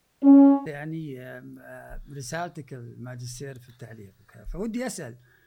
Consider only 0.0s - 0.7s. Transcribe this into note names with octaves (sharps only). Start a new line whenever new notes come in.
C#4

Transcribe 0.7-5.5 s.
يعني آه، رسالتك الماجستير في التعليق وكذا. فودي أسأل